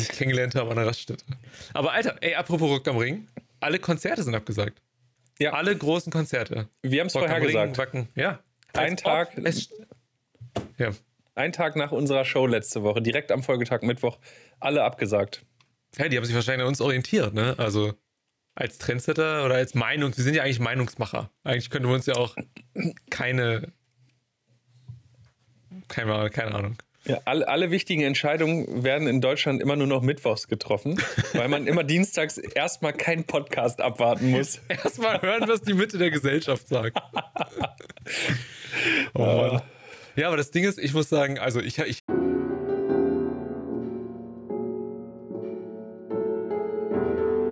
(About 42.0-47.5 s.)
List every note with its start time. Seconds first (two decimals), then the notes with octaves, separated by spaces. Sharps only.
42.08 E2 C#3 F3 F#4
42.49 G4
42.69 G4
42.89 E2 C#3 F3 G4
43.69 A#2 F#3
44.50 A#2 F#3 G#4
45.30 A2 F#3
46.10 A2 F#3 A4
46.51 G#4
46.91 E2 B2 G3 A4
47.18 A4